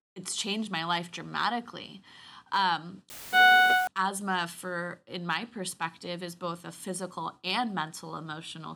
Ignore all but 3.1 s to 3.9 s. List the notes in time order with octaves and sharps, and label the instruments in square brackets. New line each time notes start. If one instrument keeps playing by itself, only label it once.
[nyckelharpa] F#5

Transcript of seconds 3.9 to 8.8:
asthma for in my perspective is both a physical and mental emotional